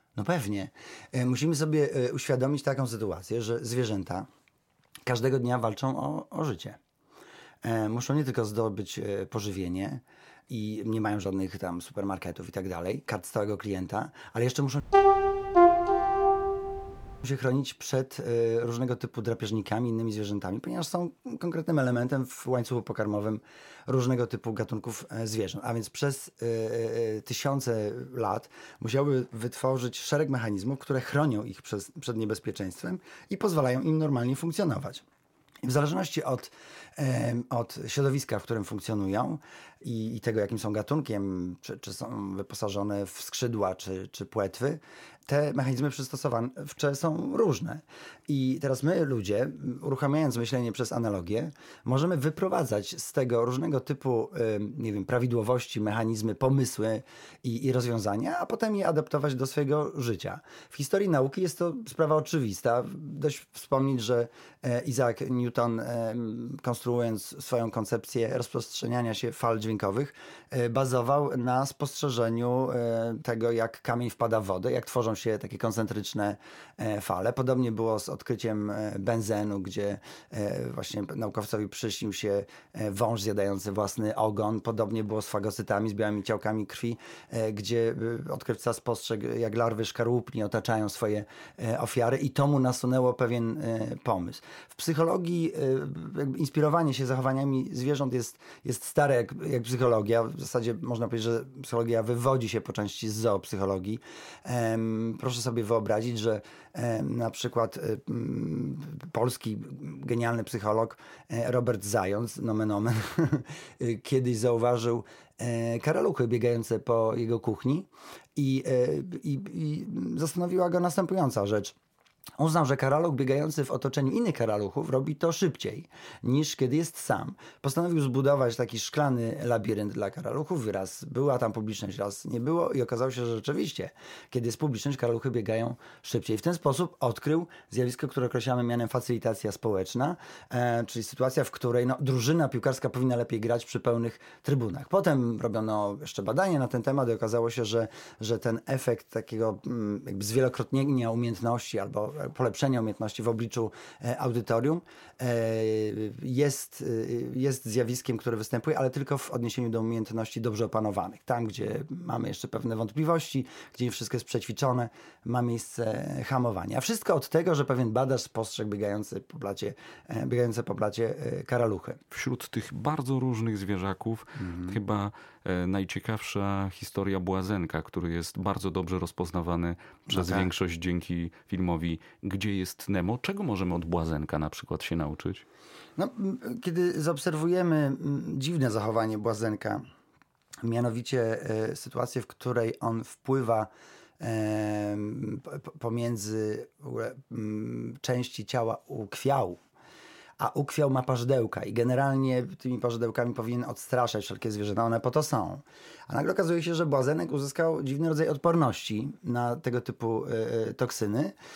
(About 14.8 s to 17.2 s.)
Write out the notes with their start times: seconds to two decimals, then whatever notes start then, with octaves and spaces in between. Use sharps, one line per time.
14.93 G4
15.56 F4
15.88 G4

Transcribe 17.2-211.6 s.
się chronić przed e, różnego typu drapieżnikami, innymi zwierzętami, ponieważ są konkretnym elementem w łańcuchu pokarmowym różnego typu gatunków zwierząt. A więc przez tysiące lat musiały wytworzyć szereg mechanizmów, które chronią ich przed niebezpieczeństwem i pozwalają im normalnie funkcjonować. W zależności od, od środowiska, w którym funkcjonują i, i tego, jakim są gatunkiem, czy, czy, są wyposażone w skrzydła, czy, czy płetwy, te mechanizmy przystosowawcze są różne. I teraz my, ludzie, uruchamiając myślenie przez analogię, możemy wyprowadzać z tego różnego typu, nie wiem, prawidłowości, mechanizmy, pomysły i, i rozwiązania, a potem je adaptować do swojego życia. W historii nauki jest to sprawa oczywista. Dość wspomnieć, że e, Isaac Newton, konstruując swoją koncepcję rozprzestrzeniania się fal dźwiękowych, e, bazował na spostrzeżeniu e, tego, jak kamień wpada w wodę, jak tworzą się takie koncentryczne e, fale. Podobnie było z odkryciem e, benzenu, gdzie e, właśnie naukowcowi przyśnił się wąż zjadający własny ogon. Podobnie było z fagocytami, z białymi ciałkami krwi, gdzie odkrywca spostrzegł, jak larwy szkarłupni otaczają swoje ofiary i to mu nasunęło pewien pomysł. W psychologii inspirowanie się zachowaniami zwierząt jest, jest stare jak, jak psychologia. W zasadzie można powiedzieć, że psychologia wywodzi się po części z zoopsychologii proszę sobie wyobrazić, że e, na przykład e, polski genialny psycholog e, Robert Zając, nomen omen, kiedyś zauważył karaluchy biegające po jego kuchni i, i, i zastanowiła go następująca rzecz. Uznał, że karaluch biegający w otoczeniu innych karaluchów robi to szybciej niż kiedy jest sam. Postanowił zbudować taki szklany labirynt dla karaluchów. Raz była tam publiczność, raz nie było i okazało się, że rzeczywiście, kiedy jest publiczność, karaluchy biegają szybciej. W ten sposób odkrył zjawisko, które określamy mianem facylitacja społeczna, e, czyli sytuacja, w której no, drużyna piłkarska powinna lepiej grać przy pełnych trybunach. Potem robiono jeszcze badania na ten temat i okazało się, że, że ten efekt takiego mm, zwielokrotnienia umiejętności albo polepszenia umiejętności w obliczu e, audytorium e, jest, e, jest zjawiskiem, które występuje, ale tylko w odniesieniu do umiejętności dobrze opanowanych. Tam, gdzie mamy jeszcze pewne wątpliwości, gdzie nie wszystko jest przećwiczone, ma miejsce hamowanie. A wszystko od tego, że pewien badacz spostrzegł biegający po blacie, biegające po blacie karaluchy. Wśród tych bardzo różnych zwierzaków mhm. chyba najciekawsza historia Błazenka, który jest bardzo dobrze rozpoznawany przez no tak. większość dzięki filmowi gdzie jest Nemo? Czego możemy od Błazenka na przykład się nauczyć? No, kiedy zaobserwujemy dziwne zachowanie Błazenka, mianowicie e, sytuację, w której on wpływa e, pomiędzy części ciała u kwiału, a ukwiał ma parzydełka i generalnie tymi parzydełkami powinien odstraszać wszelkie zwierzęta, one po to są. A nagle okazuje się, że błazenek uzyskał dziwny rodzaj odporności na tego typu y, toksyny